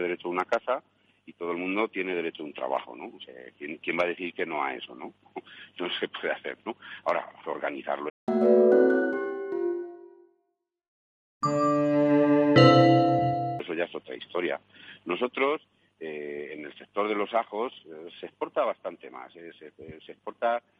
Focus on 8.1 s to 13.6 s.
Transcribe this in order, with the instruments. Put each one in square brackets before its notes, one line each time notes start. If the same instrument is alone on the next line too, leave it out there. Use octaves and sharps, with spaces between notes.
[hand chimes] A3 A#3 F#4 E5 F#5
F#4 A4 B4 D5
C4 E4 C#5 F#5 F#6
F#6
G4
F4
[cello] D3 [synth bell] D6
[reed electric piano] C3 C5 [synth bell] E4 B4 F5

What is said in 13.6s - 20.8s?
eso ya es otra historia. Nosotros, eh, en el sector de los ajos eh, se exporta bastante más. Eh, se, exporta